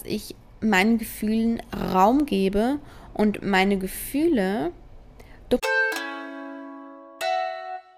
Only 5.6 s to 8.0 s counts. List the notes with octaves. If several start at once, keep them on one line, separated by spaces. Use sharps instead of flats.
A4 C5 G6
C#4 E4
F#4 E5 F#5